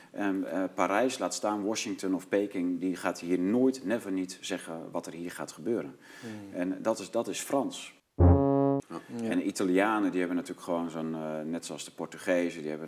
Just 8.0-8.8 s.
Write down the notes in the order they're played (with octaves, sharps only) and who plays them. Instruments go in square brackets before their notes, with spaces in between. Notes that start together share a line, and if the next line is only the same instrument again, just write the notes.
[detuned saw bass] F2 [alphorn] C#3